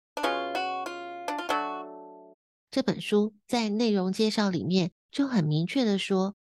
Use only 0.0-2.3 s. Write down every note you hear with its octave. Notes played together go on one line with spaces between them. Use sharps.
D4
B2 G#3 C#4 F4
F#4
F4
D4
F4
F#3 A3 D4 F#4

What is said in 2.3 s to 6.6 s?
这本书在内容介绍里面就很明确的说，